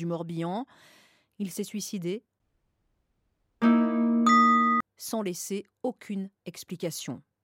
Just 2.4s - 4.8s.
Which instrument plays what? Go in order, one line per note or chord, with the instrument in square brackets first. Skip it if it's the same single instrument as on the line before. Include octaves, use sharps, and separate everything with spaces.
[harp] A#3 D#4 E4
[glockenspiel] D#6 B6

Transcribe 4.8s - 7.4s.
sans laisser aucune explication.